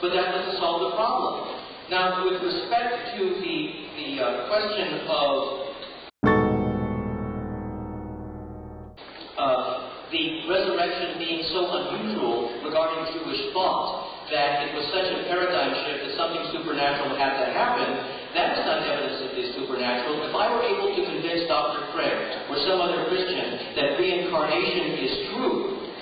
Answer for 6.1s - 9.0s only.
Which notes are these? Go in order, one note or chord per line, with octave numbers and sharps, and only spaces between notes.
D#1 G#2 B2 A4 C#6 A6